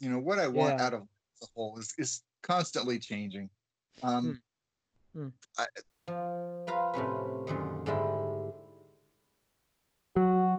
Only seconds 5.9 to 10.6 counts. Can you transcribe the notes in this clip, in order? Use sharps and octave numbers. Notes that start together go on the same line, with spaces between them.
F3
F4 B4 F5 A#5
A2 C3 C#4 B4
F#2 A#2 D3 D#3
G#2 D3 G3 G#3 E4
F#3 F#4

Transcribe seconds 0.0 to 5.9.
You know, what I want yeah. out of the whole is is constantly changing. Um, hmm. Hmm. I,